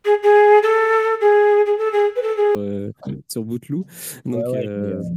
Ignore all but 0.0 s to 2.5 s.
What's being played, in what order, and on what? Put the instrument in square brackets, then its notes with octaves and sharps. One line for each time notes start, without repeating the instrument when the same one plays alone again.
[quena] G#4
G#4
A4
G#4
G#4
A4
G#4
B4
A4
G#4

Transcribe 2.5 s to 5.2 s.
euh, sur Bootloo. Donc, euh,